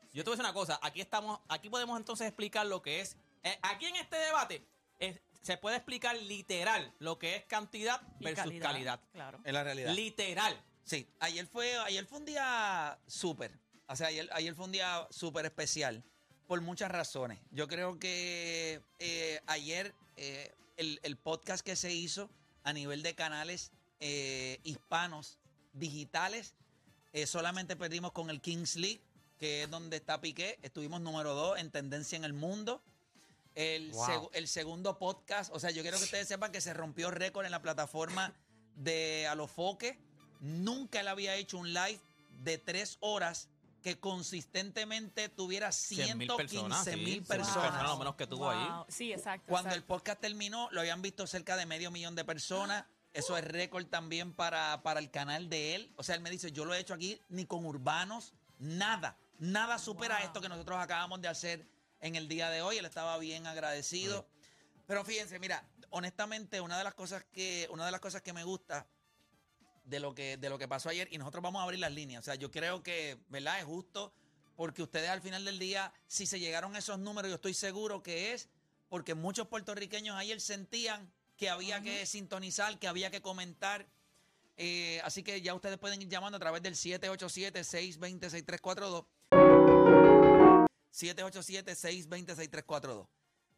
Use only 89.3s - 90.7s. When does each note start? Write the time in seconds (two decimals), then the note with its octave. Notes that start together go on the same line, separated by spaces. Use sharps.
89.32 D#3 F#3 C#4 C#5
89.50 B4
89.68 B4
89.86 D#3 F#3 C#4 A#4
90.04 G#4
90.22 G#4
90.34 G#4
90.40 F3 A#3 D#4 F#4